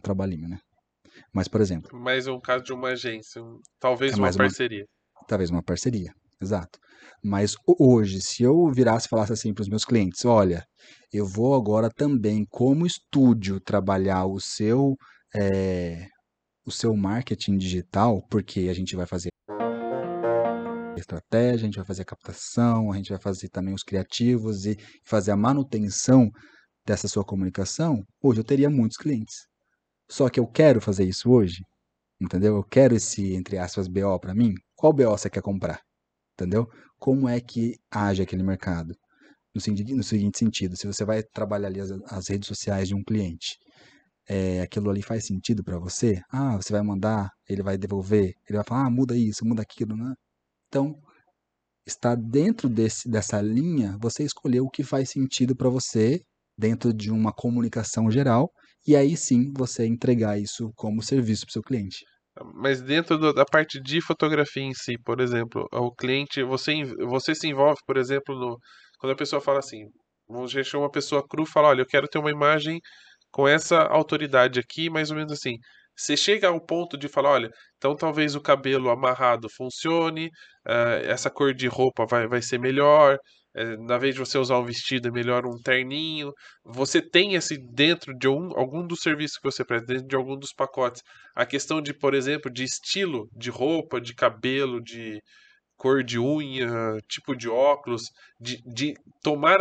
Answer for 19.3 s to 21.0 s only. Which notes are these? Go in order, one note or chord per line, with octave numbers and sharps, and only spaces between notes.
G#2
A#2 A#3
F4
C3
F3
A#2 F4
A#3
A#3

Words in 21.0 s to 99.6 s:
a estratégia, a gente vai fazer a captação, a gente vai fazer também os criativos e fazer a manutenção dessa sua comunicação, hoje eu teria muitos clientes. Só que eu quero fazer isso hoje, entendeu? Eu quero esse, entre aspas, BO para mim. Qual BO você quer comprar? Entendeu? Como é que age aquele mercado? No, no seguinte sentido, se você vai trabalhar ali as, as redes sociais de um cliente, é, aquilo ali faz sentido para você? Ah, você vai mandar, ele vai devolver, ele vai falar, ah, muda isso, muda aquilo, né? Então, está dentro desse, dessa linha, você escolheu o que faz sentido para você dentro de uma comunicação geral e aí sim você entregar isso como serviço para o seu cliente. Mas dentro da parte de fotografia em si, por exemplo, o cliente, você, você se envolve, por exemplo, no, quando a pessoa fala assim, vamos deixar uma pessoa cru fala, olha, eu quero ter uma imagem com essa autoridade aqui, mais ou menos assim. Você chega ao ponto de falar, olha, então talvez o cabelo amarrado funcione, uh, essa cor de roupa vai, vai ser melhor, uh, na vez de você usar um vestido, é melhor um terninho. Você tem esse dentro de um, algum dos serviços que você presta, dentro de algum dos pacotes. A questão de, por exemplo, de estilo de roupa, de cabelo, de cor de unha, tipo de óculos, de, de tomar